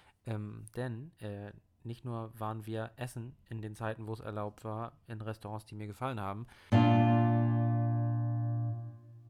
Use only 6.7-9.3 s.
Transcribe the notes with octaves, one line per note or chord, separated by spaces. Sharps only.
A#2 D4 F4